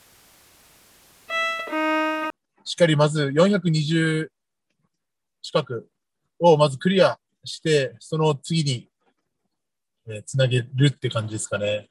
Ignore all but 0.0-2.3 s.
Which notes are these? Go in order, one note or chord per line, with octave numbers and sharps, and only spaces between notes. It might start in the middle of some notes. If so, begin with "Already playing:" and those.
E5
D#4